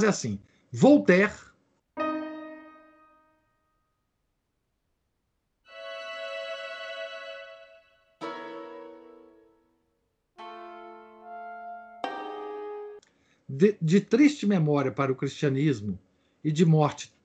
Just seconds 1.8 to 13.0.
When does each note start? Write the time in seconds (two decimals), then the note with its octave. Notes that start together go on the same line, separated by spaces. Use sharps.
1.97 D#4 D#5
5.69 C#5 E5 E6 F#6
8.21 B3 E4 A4 A#4 C#5
10.38 A3 F4 A4
11.23 F5
12.04 D#4 G4 G#4